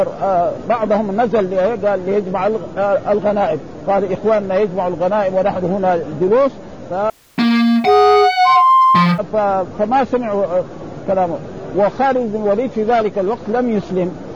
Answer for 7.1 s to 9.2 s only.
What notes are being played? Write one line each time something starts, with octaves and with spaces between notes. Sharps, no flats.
A#3
G#4 F#5
C6
F3